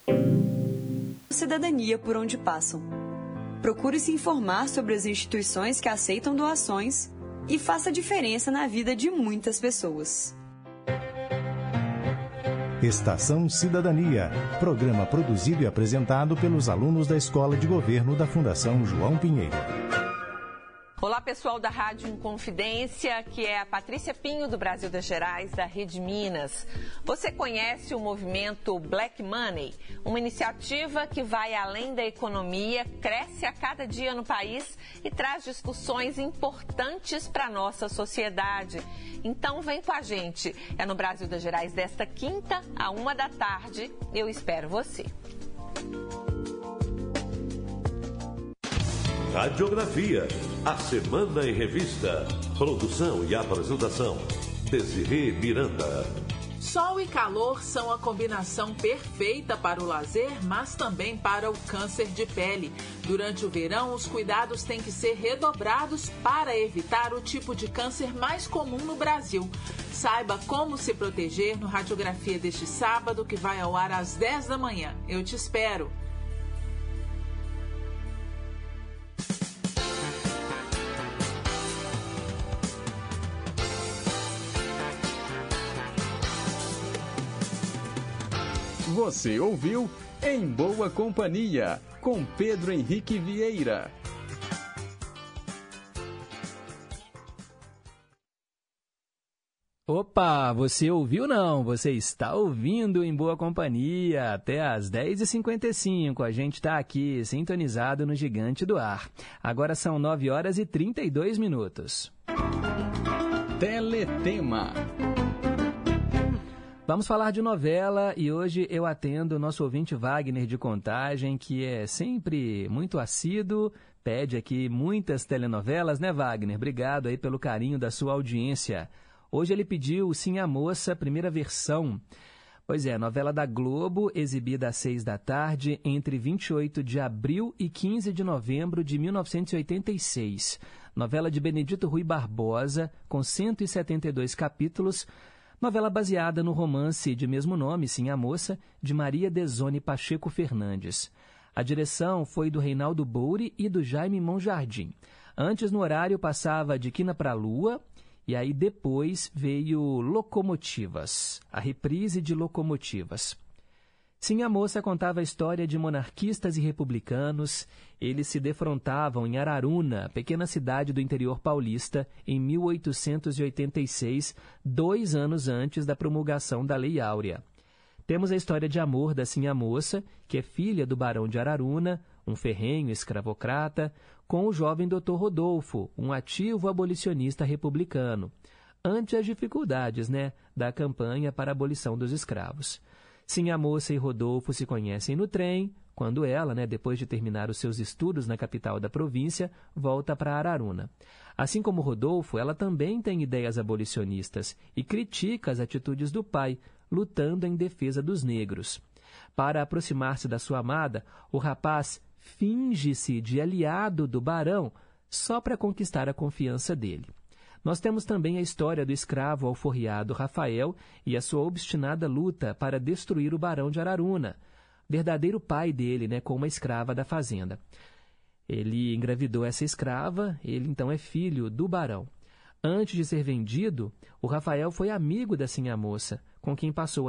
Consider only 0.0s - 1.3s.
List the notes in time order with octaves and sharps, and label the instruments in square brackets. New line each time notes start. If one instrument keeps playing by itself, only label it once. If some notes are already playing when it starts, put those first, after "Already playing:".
[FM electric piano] A#2 C#3 E3 G3 C4